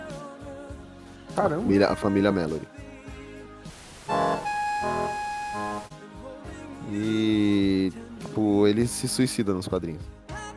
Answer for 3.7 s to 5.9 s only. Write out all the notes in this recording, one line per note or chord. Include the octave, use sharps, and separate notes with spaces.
F#2 C#3 E3 G#3 A5
G#5
E2 B2 G#3
G#2 G#3